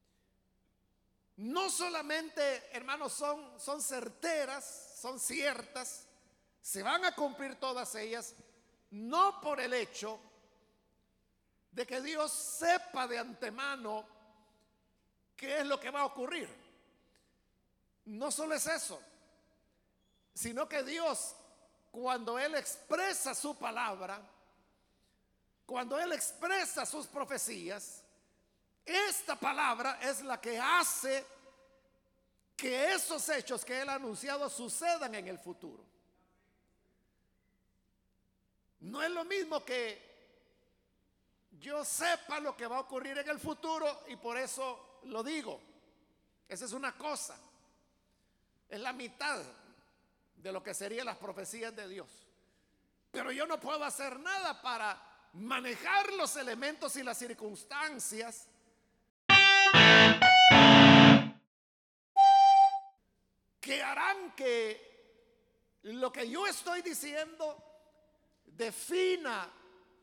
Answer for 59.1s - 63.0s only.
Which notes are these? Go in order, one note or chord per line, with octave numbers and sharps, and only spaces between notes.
G4
E3 A3
F#5
C#3 A3
G5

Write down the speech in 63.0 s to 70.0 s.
que harán que lo que yo estoy diciendo defina,